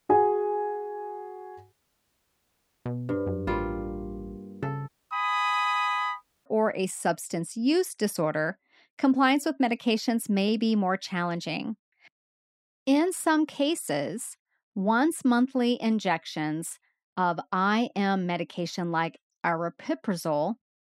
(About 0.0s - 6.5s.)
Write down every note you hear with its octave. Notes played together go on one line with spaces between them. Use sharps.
F#4 G#4 G#5
B2
G2
F#2
A1 G3 A#3 F4
C#3 A4
G#5 B5 D#6